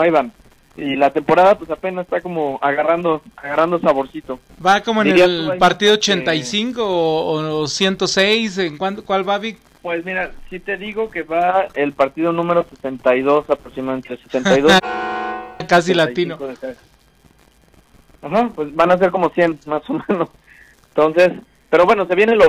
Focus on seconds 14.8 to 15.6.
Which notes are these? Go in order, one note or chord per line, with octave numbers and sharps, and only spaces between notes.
A2 G#3 F4 F#4 A#4 B4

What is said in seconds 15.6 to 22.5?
Casi 65 latino. de. Ajá, pues van a ser como 100 más o menos. Entonces, pero bueno, se viene lo